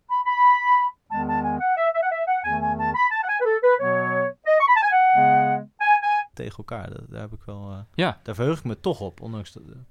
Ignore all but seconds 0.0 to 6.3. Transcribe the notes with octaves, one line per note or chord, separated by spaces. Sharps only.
B5
B5
E2 D#3 G#3 B3 A5
A5
G#5
F#5
E5
E5
F#5
E5
F#5
E2 D#3 A3 G#5
G#5
A5
B5
A5
F#5
G#5
B4
A4
B4
B2 F#3 B3 C#5
D#5
C#6
B5
A5
G#5
F#5
C#3 G#3 B3
G#5
G#5